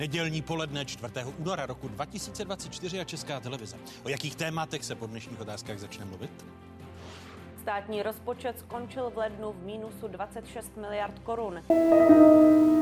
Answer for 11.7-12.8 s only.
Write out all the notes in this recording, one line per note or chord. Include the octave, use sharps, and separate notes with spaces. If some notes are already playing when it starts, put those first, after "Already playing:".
Already playing: E4 E5
D#5
E5
D#4 D#5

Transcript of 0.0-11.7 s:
Nedělní poledne 4. února roku 2024 a Česká televize. O jakých tématech se po dnešních otázkách začne mluvit? Státní rozpočet skončil v lednu v mínusu 26 miliard korun.